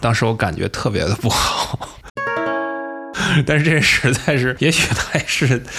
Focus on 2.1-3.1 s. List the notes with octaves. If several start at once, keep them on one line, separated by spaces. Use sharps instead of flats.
C#5
A#4
E4
C#4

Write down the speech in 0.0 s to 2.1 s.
当时我感觉特别的不好，